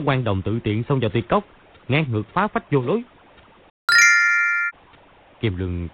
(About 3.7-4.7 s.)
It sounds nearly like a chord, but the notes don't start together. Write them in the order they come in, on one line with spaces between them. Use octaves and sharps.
F6 A6 A#6 D7 C7